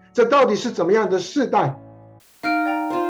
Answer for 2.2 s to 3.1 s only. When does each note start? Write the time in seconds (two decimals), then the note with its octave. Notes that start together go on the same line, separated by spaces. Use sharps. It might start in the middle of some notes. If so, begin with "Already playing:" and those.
2.43 D#4 F5 F6 D7
2.66 D5 G5 A#5
2.90 F4 C5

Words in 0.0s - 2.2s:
这到底是怎么样的世代？